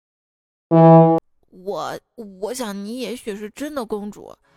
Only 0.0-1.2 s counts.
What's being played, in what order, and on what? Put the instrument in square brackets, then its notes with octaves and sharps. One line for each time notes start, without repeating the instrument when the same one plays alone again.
[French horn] E3